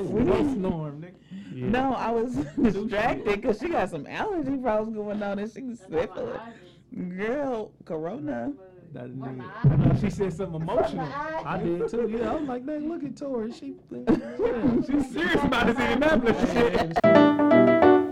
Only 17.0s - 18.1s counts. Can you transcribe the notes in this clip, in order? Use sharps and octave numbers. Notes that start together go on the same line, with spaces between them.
A2 E3 G3 E4
D4
D4
B2 G3 E4
E4
D4 F#4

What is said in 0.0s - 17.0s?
We man. Snorm, nigga. Yeah. no, I was distracted because she got some allergy problems going on, and she was. Girl, Corona. That Or nigga- my I she said something emotional. I did too. Yeah, I was like, dang, look at Tori. She, yeah, She's serious about this Indianapolis shit.